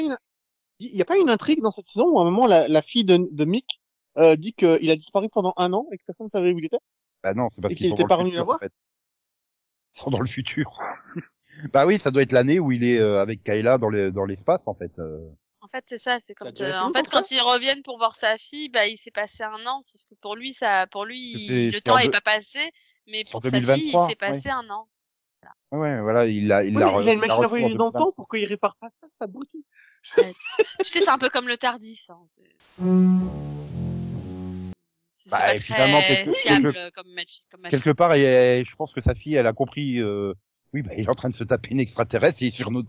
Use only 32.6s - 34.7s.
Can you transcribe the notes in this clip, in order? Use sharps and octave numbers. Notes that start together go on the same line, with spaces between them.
F#3
D2
F1
F#2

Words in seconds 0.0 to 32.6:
une, il y a pas une intrigue dans cette saison où à un moment la, la fille de, de Mick euh, dit qu'il a disparu pendant un an et que personne ne savait où il était? Bah non, c'est parce qu'il sont était pas revenu la voir? en fait. Ils sont dans le futur. bah oui, ça doit être l'année où il est euh, avec Kayla dans les dans l'espace en fait. euh. En fait, c'est ça, c'est quand, euh, en fait, quand ils reviennent pour voir sa fille, bah, il s'est passé un an, sauf que pour lui, ça, pour lui, le temps en est deux- pas passé, mais pour sa fille, il 2023, s'est passé un an. Ouais, voilà, il a il Oui, re- il a une machine à voyager dans le 2020. temps pour qu'il répare pas ça, c'est abruti. Ouais. tu sais, c'est un peu comme le Tardis, hein.